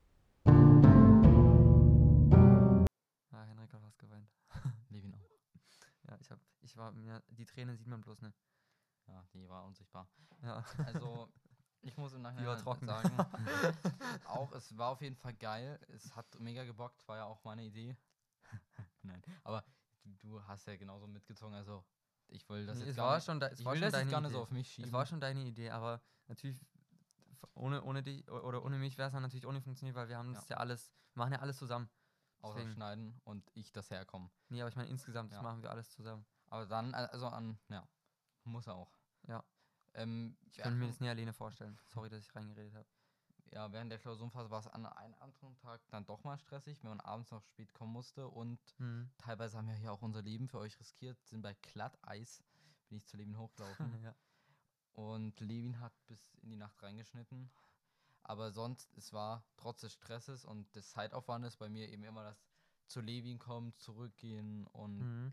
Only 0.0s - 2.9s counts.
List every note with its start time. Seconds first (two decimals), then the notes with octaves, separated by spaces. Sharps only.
0.46 F1 A#2 D3
0.82 G#1 G2 C3 A3
1.23 G1 D2 A#2 E3
2.31 F2 B2 F#3 G3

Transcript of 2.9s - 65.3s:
Ja, Henrik hat was geweint. Levin auch. Ja, ich hab, ich war mir, die Tränen sieht man bloß nicht. Ja, die war unsichtbar. Ja, Also, ich muss im Nachhinein sagen, auch es war auf jeden Fall geil. Es hat mega gebockt, war ja auch meine Idee. Nein, aber du, hast ja genauso mitgezogen, also ich will das Nee, jetzt es gar war nicht, schon, da, es ich war will schon das jetzt deine gar nicht Idee. so auf mich schieben. Es war schon deine Idee, aber natürlich ohne, ohne dich oder ohne mich wäre es dann natürlich auch nicht funktioniert, weil wir haben das ja alles, wir machen ja alles zusammen. außer deswegen- schneiden und ich das herkommen. Nee, aber ich meine insgesamt, das Ja. machen wir alles zusammen. Aber dann, also an, ja, muss er auch. Ja. Ähm, Ich könnte mir das nie alleine vorstellen. Sorry, dass ich reingeredet habe. Ja, während der Klausurenphase war es an einem anderen Tag dann doch mal stressig, wenn man abends noch spät kommen musste. Und Mhm. teilweise haben wir hier auch unser Leben für euch riskiert, sind bei Glatteis, bin ich zu Levin hochgelaufen. ja. und Levin hat bis in die Nacht reingeschnitten. Aber sonst, es war trotz des Stresses und des Zeitaufwandes bei mir eben immer das zu Levin kommen, zurückgehen und Mhm.